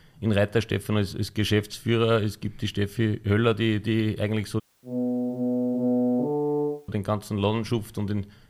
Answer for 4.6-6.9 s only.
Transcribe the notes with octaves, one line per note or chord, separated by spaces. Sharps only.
B2
B2
B2
D3